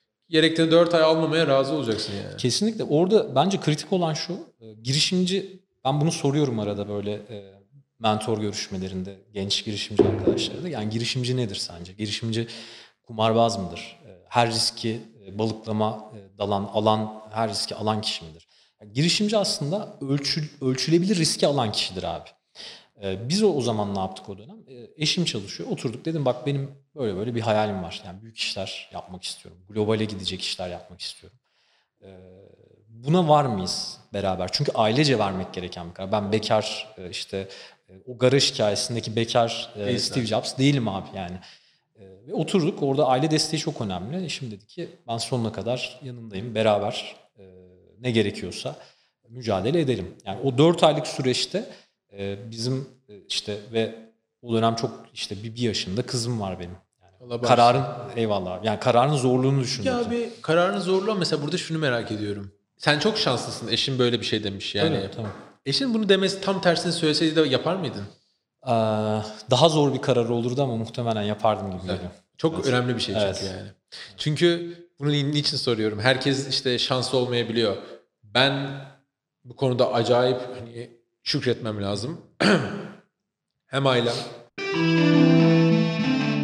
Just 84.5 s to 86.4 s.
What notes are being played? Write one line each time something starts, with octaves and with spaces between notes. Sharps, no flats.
G4
E3 E4
D4
D4
C4
A3
A3
A3
D3 C4
A3